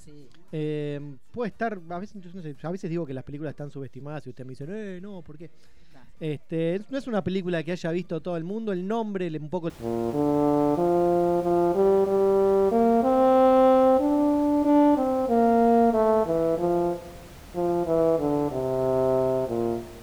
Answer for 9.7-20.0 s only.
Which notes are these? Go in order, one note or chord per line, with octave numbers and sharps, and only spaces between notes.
A#2
D3
F3
F3
G3
G3
A#3
C4
D4
D4
C4
A#3
A3
E3
F3
F3
E3
D3
C3
A#2